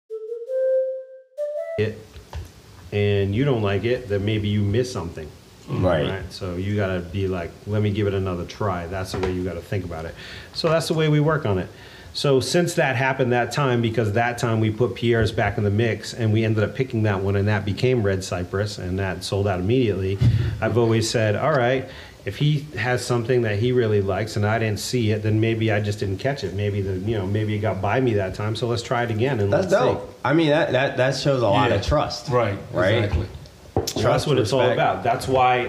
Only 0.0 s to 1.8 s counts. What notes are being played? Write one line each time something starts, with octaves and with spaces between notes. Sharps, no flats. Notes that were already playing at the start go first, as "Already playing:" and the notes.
A4
A#4
C5
D5
E5